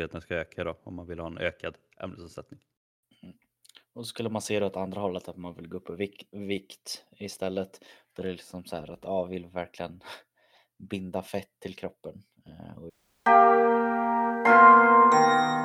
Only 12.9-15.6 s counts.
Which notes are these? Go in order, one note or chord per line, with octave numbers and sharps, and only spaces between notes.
A#3 G4
B2 A#3 F4 C6
D#3 A#6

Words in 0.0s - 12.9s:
att den ska öka då om man vill ha en ökad ämnesomsättning. Mm. Och skulle man se det åt andra hållet att man vill gå upp i vikt, vikt istället. Då är det liksom så här att ja, vill verkligen binda fett till kroppen eh, och